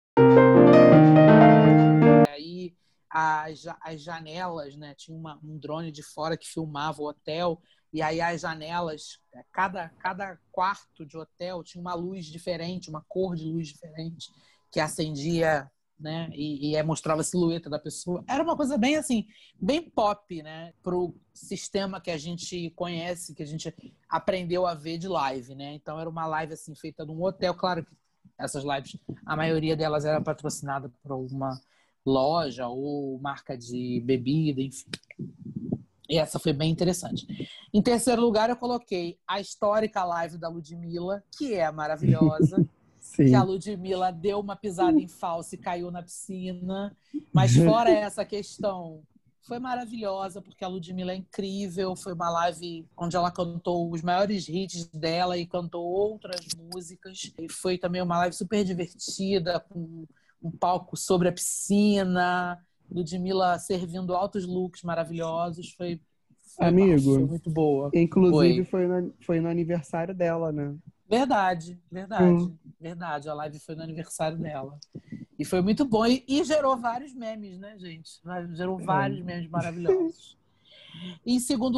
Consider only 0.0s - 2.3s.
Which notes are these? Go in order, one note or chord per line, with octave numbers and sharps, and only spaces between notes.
C3 A#4
C5
F3 A#3 D4
D5
D#5
D#3
D#5
A3 D#4
F5
D#3
A#3 D4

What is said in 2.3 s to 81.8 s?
aí as, as janelas, né? Tinha uma, um drone de fora que filmava o hotel, e aí as janelas, é, cada, cada quarto de hotel tinha uma luz diferente, uma cor de luz diferente, que acendia, né? E, e mostrava a silhueta da pessoa. Era uma coisa bem assim, bem pop, né? Pro sistema que a gente conhece, que a gente aprendeu a ver de live, né? Então era uma live assim feita num hotel, claro que essas lives, a maioria delas era patrocinada por uma loja ou marca de bebida, enfim. E essa foi bem interessante. Em terceiro lugar, eu coloquei a histórica live da Ludmilla, que é maravilhosa. Sim. Que a Ludmilla deu uma pisada em falso e caiu na piscina. Mas fora essa questão, foi maravilhosa, porque a Ludmilla é incrível. Foi uma live onde ela cantou os maiores hits dela e cantou outras músicas. E foi também uma live super divertida, com um palco sobre a piscina, Ludmilla servindo altos looks maravilhosos. Foi, foi Amigo, foi muito boa. Inclusive, foi. Foi, no, foi no aniversário dela, né? Verdade, verdade, hum. verdade. A live foi no aniversário dela. E foi muito bom. E, e gerou vários memes, né, gente? Gerou vários memes maravilhosos. em segundo